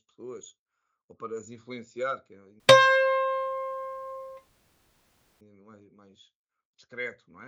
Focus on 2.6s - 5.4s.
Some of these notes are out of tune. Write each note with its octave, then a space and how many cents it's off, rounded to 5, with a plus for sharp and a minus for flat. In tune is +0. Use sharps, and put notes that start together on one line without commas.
C5 +25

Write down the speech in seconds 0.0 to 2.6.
pessoas ou para as influenciar, que é